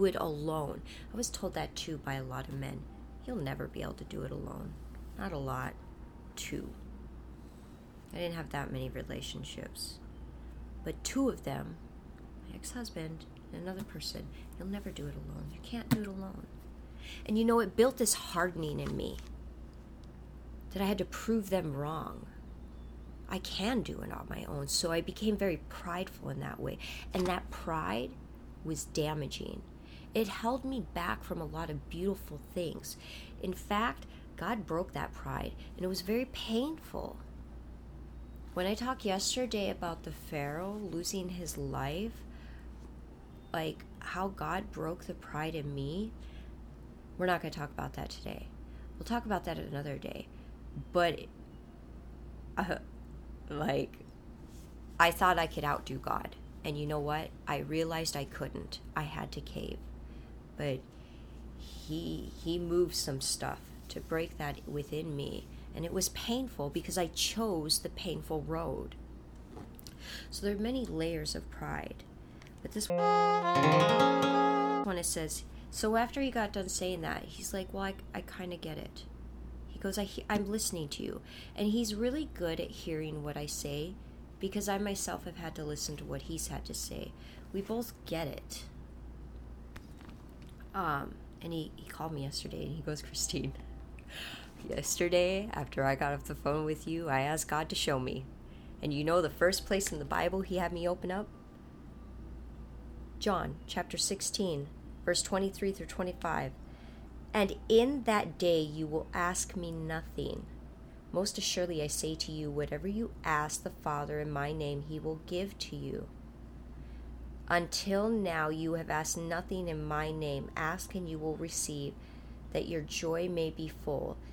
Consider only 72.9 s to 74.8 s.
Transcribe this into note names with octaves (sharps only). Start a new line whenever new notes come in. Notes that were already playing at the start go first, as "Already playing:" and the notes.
Already playing: F3
G#4
F4
C#3
D#3
F3
G#3
A#3 G#4
C#4
C#4
G#4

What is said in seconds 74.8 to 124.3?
one it says so after he got done saying that, he's like, Well, I, I kind of get it. He goes, I, I'm listening to you. And he's really good at hearing what I say because I myself have had to listen to what he's had to say. We both get it. Um, and he, he called me yesterday and he goes, Christine, yesterday after I got off the phone with you, I asked God to show me. And you know the first place in the Bible he had me open up? John chapter 16, verse 23 through 25. And in that day you will ask me nothing. Most assuredly, I say to you, whatever you ask the Father in my name, he will give to you. Until now, you have asked nothing in my name. Ask and you will receive, that your joy may be full.